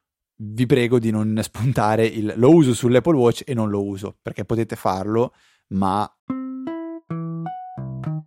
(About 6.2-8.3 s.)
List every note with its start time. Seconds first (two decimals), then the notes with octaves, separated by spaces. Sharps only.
6.30 C4
6.67 E4
7.10 E3
7.46 F#5
7.77 C2
8.06 D#3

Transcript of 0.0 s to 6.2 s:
Vi prego di non spuntare il lo uso sull'Apple Watch e non lo uso, perché potete farlo, ma